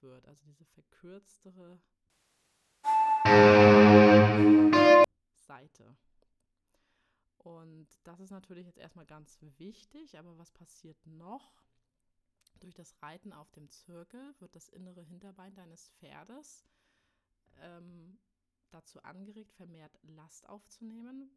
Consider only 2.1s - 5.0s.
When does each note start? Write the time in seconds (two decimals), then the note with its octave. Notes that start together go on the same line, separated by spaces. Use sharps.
2.86 A5
3.26 G#2 G#4
4.36 D#4
4.73 F4 D5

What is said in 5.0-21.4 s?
Seite. Und das ist natürlich jetzt erstmal ganz wichtig, aber was passiert noch? Durch das Reiten auf dem Zirkel wird das innere Hinterbein deines Pferdes ähm, dazu angeregt, vermehrt Last aufzunehmen,